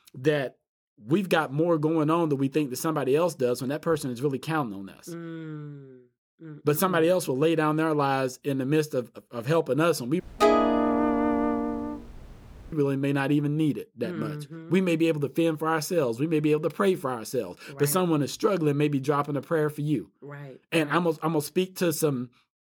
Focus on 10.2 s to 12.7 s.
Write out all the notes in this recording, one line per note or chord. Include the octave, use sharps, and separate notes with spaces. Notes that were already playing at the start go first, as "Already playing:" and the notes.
A#3 D4 E4 G#4 D#5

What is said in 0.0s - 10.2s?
that we've got more going on than we think that somebody else does when that person is really counting on us. Mm. mm but somebody mm. else will lay down their lives in the midst of, of helping us, and we